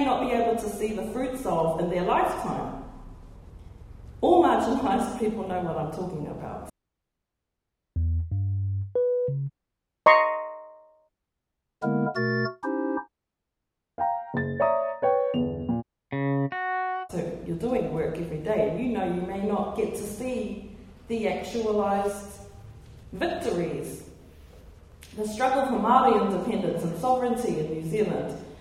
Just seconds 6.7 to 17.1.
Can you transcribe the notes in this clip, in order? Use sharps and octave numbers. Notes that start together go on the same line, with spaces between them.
E2
G2
B4
C#3
D#5 A#5 C6 C#6
D3 G#3 A#3 B3 E4 A#4
B2 A3 F#4 A#4 A6
C#4 D#4 E4 G4 C5
F5 G5 A#5
F#1 A6
C#5 D5 E5 A#5 D#6
B4 C#5 G5
G1 E2 F7
A#2
C#3
F#4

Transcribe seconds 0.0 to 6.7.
not be able to see the fruits of in their lifetime. All marginalised people know what I'm talking about.